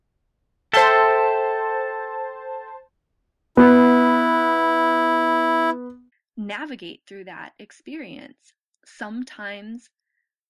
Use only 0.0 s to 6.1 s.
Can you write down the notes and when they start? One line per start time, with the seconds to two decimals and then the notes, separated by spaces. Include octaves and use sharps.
0.73 A4 C5 E5 G5 A5
3.57 B3 E4